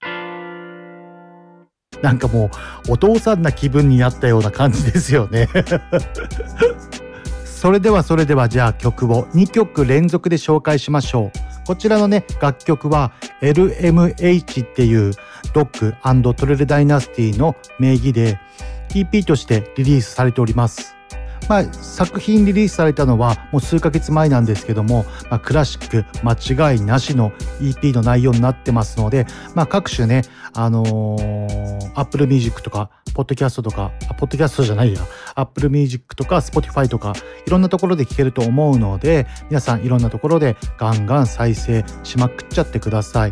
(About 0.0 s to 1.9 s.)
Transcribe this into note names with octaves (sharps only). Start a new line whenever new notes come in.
F3 D4 F4 A#4 B4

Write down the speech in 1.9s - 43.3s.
なんかもうお父さんな気分になったような感じですよね。それではそれではじゃあ曲を2曲連続で紹介しましょう。こちらのね、楽曲は LMH っていう ドックトレルダイナスティの名義で EP としてリリースされております。まあ、作品リリースされたのはもう数ヶ月前なんですけども、まあ、クラシック間違いなしの EP の内容になってますので、まあ、各種ね、あのー、Apple Music とか、ポッドキャストとか、あ、ポッドキャストじゃないや、Apple Music とか Spotify とか、いろんなところで聴けると思うので、皆さんいろんなところでガンガン再生しまくっちゃってください。